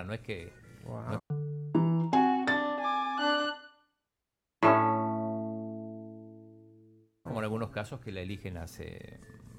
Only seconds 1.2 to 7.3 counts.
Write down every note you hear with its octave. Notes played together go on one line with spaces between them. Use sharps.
D3
E3 A#5
C4 F#4 G#5
D4 A6
G#5 D6
D4 F#6
A2 A3 C#4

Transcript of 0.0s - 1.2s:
No es que no es Wow.